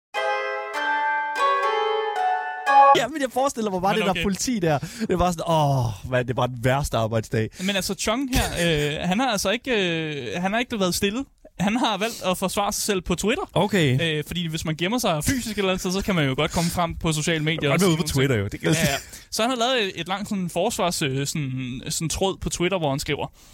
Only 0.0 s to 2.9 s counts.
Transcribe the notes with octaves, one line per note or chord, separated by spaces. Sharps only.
G#4 C5 E5
D4 A5 F6 G6
G4 B4 C#5
G#4 A4
F#5 A5
C#4 C#5 D5 G#5